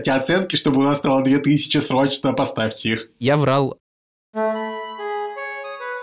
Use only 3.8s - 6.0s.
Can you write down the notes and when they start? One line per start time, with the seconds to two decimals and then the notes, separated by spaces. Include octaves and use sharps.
4.36 A3
4.55 B5
4.99 G#4
5.37 C#5
5.64 D#6
5.80 B4